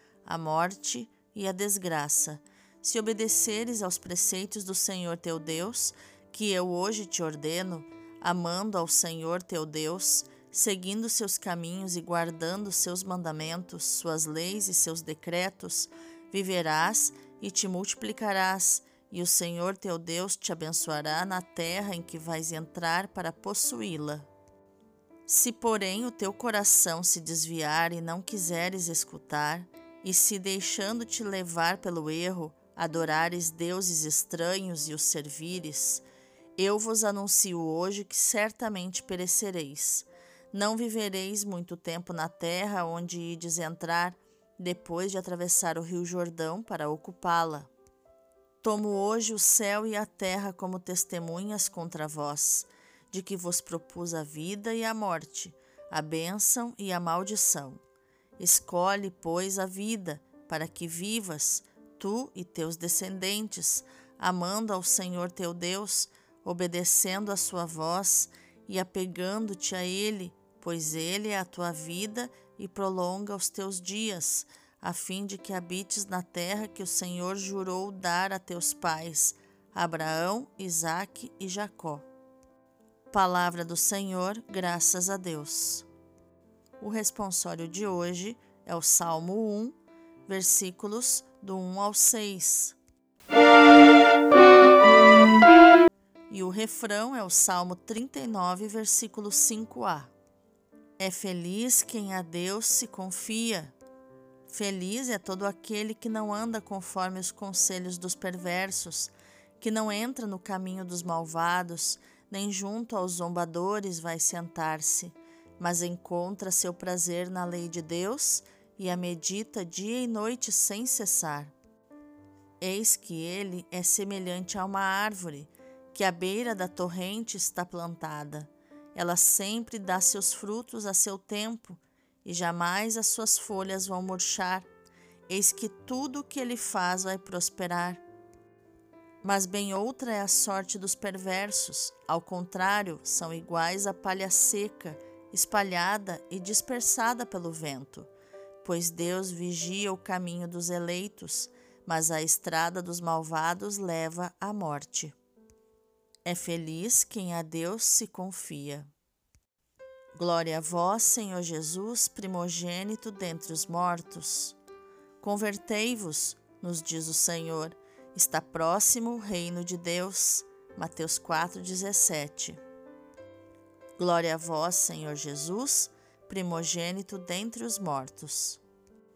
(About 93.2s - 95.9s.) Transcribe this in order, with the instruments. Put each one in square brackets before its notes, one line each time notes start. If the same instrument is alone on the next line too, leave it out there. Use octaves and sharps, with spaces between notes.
[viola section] D4 A#4 F5
[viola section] C4 F#4 [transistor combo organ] D5
[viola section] A3 B5
[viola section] E4 F4 [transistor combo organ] F5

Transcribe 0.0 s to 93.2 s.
a morte e a desgraça se obedeceres aos preceitos do Senhor teu Deus, que eu hoje te ordeno, amando ao Senhor teu Deus, seguindo seus caminhos e guardando seus mandamentos, suas leis e seus decretos, viverás e te multiplicarás, e o Senhor teu Deus te abençoará na terra em que vais entrar para possuí-la. Se, porém, o teu coração se desviar e não quiseres escutar, e se deixando-te levar pelo erro, adorares deuses estranhos e os servires, eu vos anuncio hoje que certamente perecereis. Não vivereis muito tempo na terra onde ides entrar, depois de atravessar o rio Jordão para ocupá-la. Tomo hoje o céu e a terra como testemunhas contra vós, de que vos propus a vida e a morte, a bênção e a maldição. Escolhe, pois, a vida, para que vivas, tu e teus descendentes, amando ao Senhor teu Deus, obedecendo a sua voz e apegando-te a Ele, pois Ele é a tua vida e prolonga os teus dias, a fim de que habites na terra que o Senhor jurou dar a teus pais, Abraão, Isaque e Jacó. Palavra do Senhor, graças a Deus. O responsório de hoje é o Salmo 1, versículos do 1 ao 6.